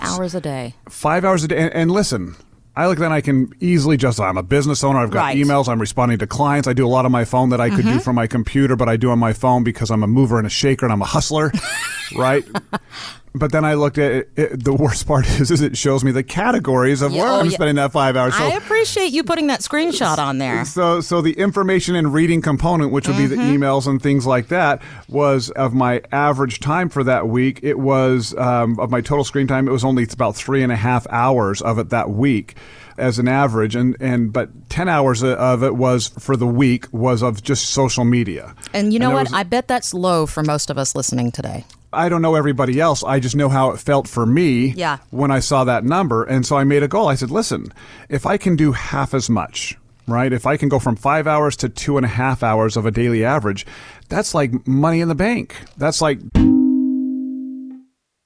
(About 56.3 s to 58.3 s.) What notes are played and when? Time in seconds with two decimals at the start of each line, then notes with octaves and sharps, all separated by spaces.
56.35 C4 D#4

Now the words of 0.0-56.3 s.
hours a day. Five hours a day. And, and listen, I look at that I can easily just, I'm a business owner. I've got Right. Mm-hmm. emails. I'm responding to clients. I do a lot on my phone that I could do from my computer, but I do on my phone because I'm a mover and a shaker and I'm a hustler, right? But then I looked at it, it, the worst part is, is it shows me the categories of Yeah, where oh, I'm yeah. spending that five hours. So I appreciate you putting that screenshot on there. so, so the information and reading component, which would be the Mm-hmm. emails and things like that, was of my average time for that week. It was um, of my total screen time. It was only about three and a half hours of it that week, as an average, and and but ten hours of it was for the week was of just social media. And you know there what? was- I bet that's low for most of us listening today. I don't know everybody else. I just know how it felt for me Yeah. when I saw that number. And so I made a goal. I said, listen, if I can do half as much, right? If I can go from five hours to two and a half hours of a daily average, that's like money in the bank. That's like mm-hmm.